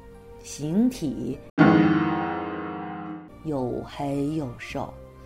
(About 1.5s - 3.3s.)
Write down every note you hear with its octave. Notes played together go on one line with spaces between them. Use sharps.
F2 G#2 D#3 E3